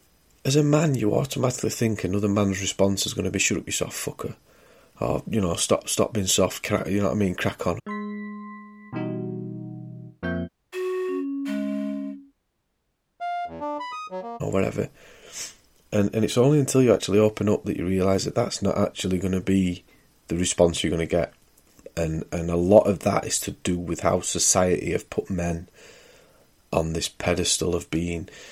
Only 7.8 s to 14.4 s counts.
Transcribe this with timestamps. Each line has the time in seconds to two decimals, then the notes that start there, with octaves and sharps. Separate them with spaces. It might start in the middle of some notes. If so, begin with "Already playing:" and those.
7.87 G#3 C6 B6
8.93 B2 E3 G3 D#4 F#4
10.23 F2 F3 A#3 C4 E5 G6
10.74 F#4
11.09 C#4
11.46 G#3
13.21 F5
13.47 E2
13.60 D4
13.80 B5
13.92 D#6
14.11 F#3
14.22 A#3